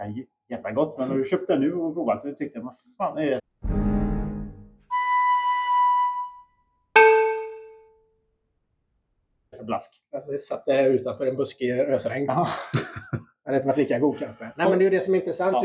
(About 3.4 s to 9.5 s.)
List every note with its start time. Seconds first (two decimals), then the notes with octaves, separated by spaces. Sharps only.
3.64 D1 G1 D#3 G#3
4.91 B5
6.96 A4 A5 G6 C#7 E7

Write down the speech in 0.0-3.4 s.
jä- jävla gott. Men när du köpte den nu och provat så tyckte jag, vad fan är det